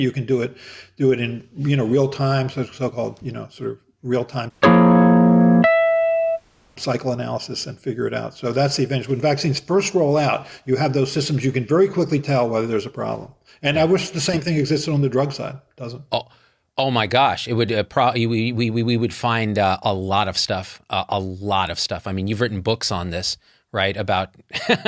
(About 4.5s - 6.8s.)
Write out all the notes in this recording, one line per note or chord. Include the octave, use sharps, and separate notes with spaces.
F3 A#3 E4 G#4 C#5
E5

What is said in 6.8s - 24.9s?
cycle analysis and figure it out. So that's the advantage. When vaccines first roll out, you have those systems. You can very quickly tell whether there's a problem. And I wish the same thing existed on the drug side. Doesn't. Oh. Oh my gosh! It would uh, we, we we would find uh, a lot of stuff, uh, a lot of stuff. I mean, you've written books on this, right? About